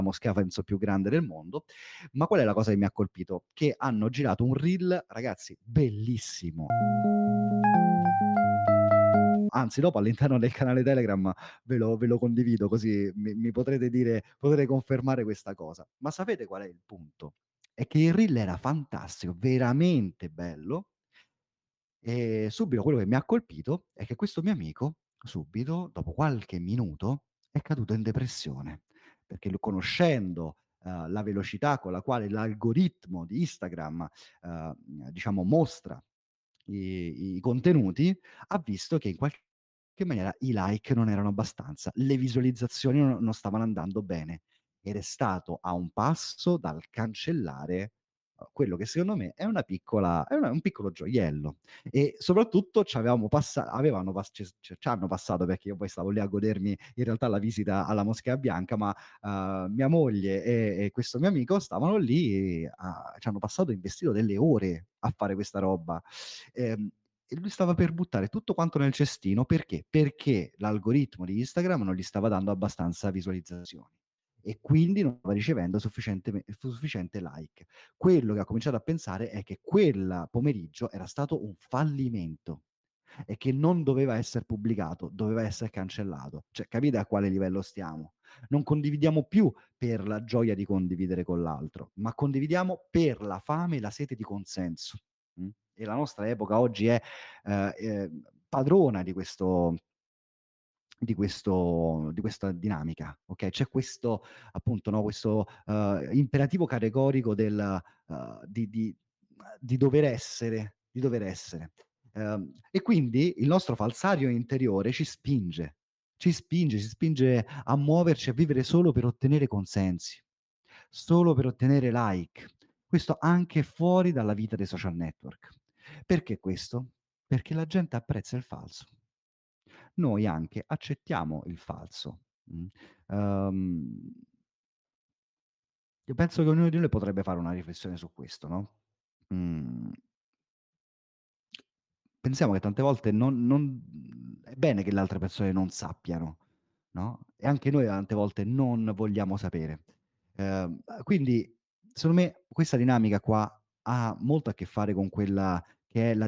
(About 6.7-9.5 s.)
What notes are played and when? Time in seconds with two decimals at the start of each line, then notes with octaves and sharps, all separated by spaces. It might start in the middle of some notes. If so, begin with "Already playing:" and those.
Already playing: A#2 F5
6.81 G#3
7.04 G#3
7.27 A#2
7.51 G#3
7.64 G#5
7.74 F3 G5
7.98 G#2
8.05 G5
8.21 G#3
8.37 F5
8.44 G#2
8.67 G#2 E5
8.91 G#2 E5
9.14 G#3 F5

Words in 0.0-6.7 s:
moschea penso più grande del mondo. Ma qual è la cosa che mi ha colpito? Che hanno girato un reel, ragazzi, bellissimo.